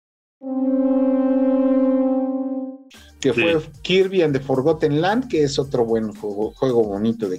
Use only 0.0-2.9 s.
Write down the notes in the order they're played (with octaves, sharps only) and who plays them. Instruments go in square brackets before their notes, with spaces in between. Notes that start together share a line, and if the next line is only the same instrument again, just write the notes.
[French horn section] C4 C#4